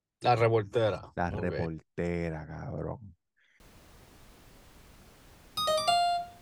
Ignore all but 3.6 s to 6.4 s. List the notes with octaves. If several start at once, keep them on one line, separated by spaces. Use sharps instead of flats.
D#6
D#5
D6
F5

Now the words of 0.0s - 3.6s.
La reportera. la reportera, cabrón.